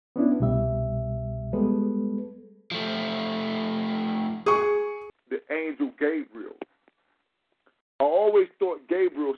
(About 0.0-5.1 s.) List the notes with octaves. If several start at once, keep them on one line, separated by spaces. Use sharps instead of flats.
B3 C#4 D4 E4
C2 B2 G3 E5
G3 G#3 B3 A4 B4
F3 A3
G#4 C#6